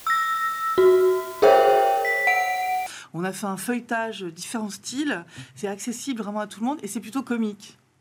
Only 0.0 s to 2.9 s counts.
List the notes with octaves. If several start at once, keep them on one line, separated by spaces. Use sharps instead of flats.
E6 A#6
F#4
G#4 A#4 C5 C#5 E5 G5
B6
F#5 D7